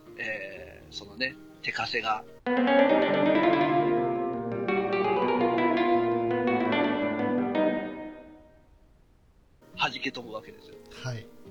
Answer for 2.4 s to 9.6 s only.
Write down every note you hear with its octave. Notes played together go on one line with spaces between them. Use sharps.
B3
C4
C#4
D4
G3 D#4
D4
D3
D4
D3 D#4
E4
D3 F4
E4
C3 F4
A#3
C3
C3
A#2
G3
G3 F#4
A#2
G4
F#3 G#4
B4
B2
A#4
B3 F4
B3 E4
B3 F4
A#2
A#2
B3
A2 F#4
E4
A3
D4
A3 D4
A2
B3
G3
B3 D#4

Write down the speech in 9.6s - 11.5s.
弾け飛ぶわけですよ。はい。